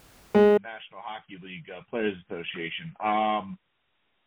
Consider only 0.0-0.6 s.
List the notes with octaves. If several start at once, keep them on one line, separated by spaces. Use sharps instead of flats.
G#3